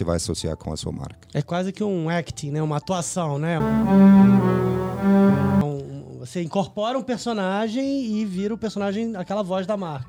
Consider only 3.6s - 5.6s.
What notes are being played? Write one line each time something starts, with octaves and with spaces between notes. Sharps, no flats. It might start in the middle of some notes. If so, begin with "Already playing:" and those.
Already playing: D2 C#3 A3
G3
E2 B2
F#3
G3
F#2 C#3